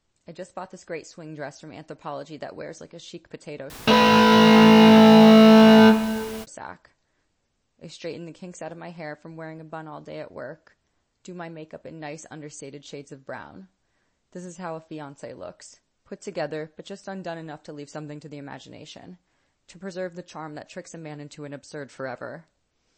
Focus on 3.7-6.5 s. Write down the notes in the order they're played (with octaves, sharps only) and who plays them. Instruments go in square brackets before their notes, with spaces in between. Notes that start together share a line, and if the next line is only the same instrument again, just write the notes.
[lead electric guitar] A3 B4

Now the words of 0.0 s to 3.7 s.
I just bought this great swing dress from Anthropologie that wears like a chic potato